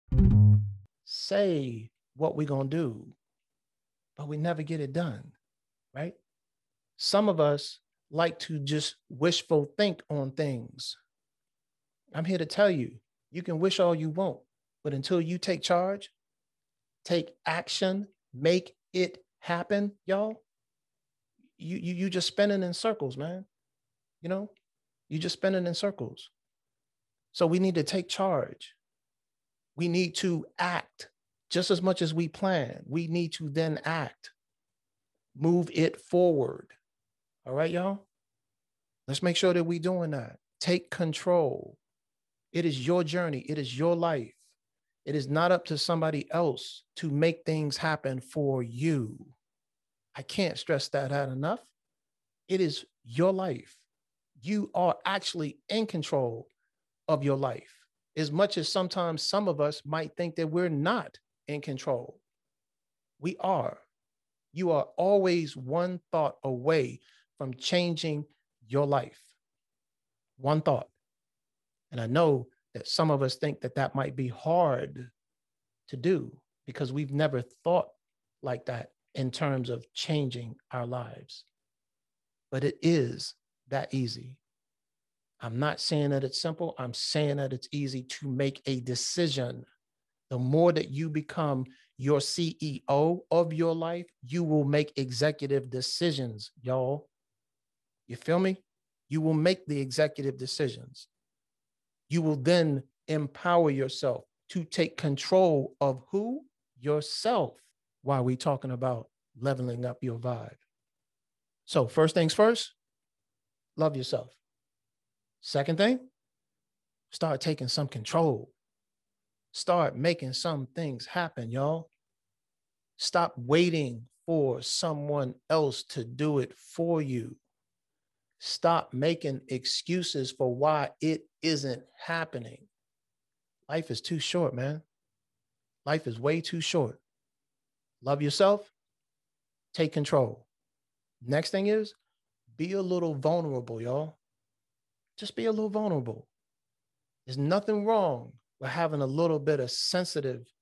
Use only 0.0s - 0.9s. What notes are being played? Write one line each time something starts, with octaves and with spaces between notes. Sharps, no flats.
C3
G3
A#2
G#2